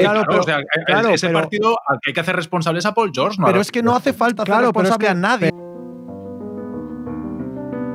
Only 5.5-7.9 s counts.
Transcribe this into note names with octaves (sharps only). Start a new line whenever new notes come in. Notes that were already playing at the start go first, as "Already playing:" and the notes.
Already playing: F3
C5
B3
F3
G2
B3
G#3
B3
D#2
B3
D#2
G3
C3
D4
B3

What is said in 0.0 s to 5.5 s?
Hombre, Claro, pero- o sea, claro, ese pero- partido al que hay que hacer responsable es a Paul George. no Pero es que no hace falta hacer Claro, pero es responsable que- a nadie,